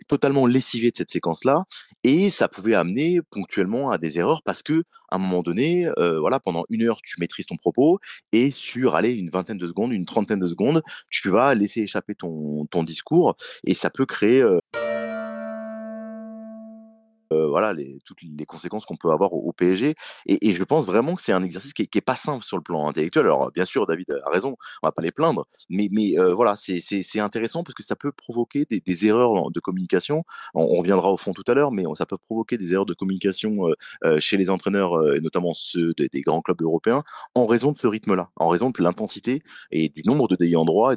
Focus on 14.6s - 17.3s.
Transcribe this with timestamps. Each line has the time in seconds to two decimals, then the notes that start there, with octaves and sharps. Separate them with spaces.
14.74 A3 A#4 D5 E5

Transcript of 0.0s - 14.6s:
totalement lessivé de cette séquence-là. Et ça pouvait amener ponctuellement à des erreurs parce que à un moment donné, voilà, pendant une heure, tu maîtrises ton propos et sur, allez, une vingtaine de secondes, une trentaine de secondes, tu vas laisser échapper ton, ton discours et ça peut créer,